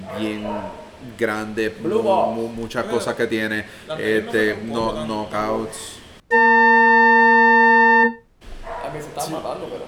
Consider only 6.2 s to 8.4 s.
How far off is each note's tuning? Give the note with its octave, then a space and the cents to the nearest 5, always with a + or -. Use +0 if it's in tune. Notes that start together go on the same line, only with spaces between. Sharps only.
A#3 +0 A5 +45